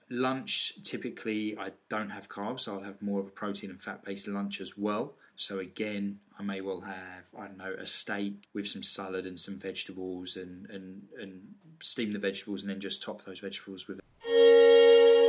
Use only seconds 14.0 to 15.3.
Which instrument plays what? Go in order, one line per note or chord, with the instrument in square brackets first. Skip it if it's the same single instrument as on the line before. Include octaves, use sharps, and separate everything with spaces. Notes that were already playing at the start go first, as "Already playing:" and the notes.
[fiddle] C#4 A#4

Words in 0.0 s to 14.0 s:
Lunch typically I don't have carbs, so I'll have more of a protein and fat based lunch as well. So again, I may well have I don't know a steak with some salad and some vegetables, and and and steam the vegetables, and then just top those vegetables with